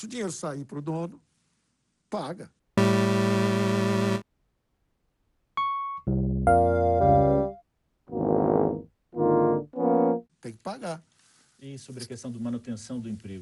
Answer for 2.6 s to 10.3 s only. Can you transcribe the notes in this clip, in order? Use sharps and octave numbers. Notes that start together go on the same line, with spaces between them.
A2 G3
C#6
C2
F2 A#2 F5
C#2 G3
G#1 E2 C#3 A#3 F#4
G#1 D3 D#3 A#3 F4
F3 A#3 B3 C#4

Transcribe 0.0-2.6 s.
o dinheiro sair para o dono, paga,